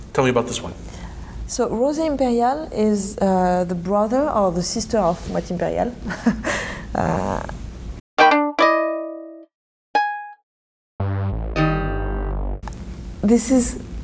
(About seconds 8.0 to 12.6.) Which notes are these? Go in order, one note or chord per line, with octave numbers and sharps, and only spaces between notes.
D#3 A#3 G5 B5
D4
E4 D5 D#5
G#5
G2
A1
G1 D#3 G3 D#5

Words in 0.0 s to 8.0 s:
Tell me about this one. So Rosé Impérial is uh, the brother or the sister of Moët Impérial. uh,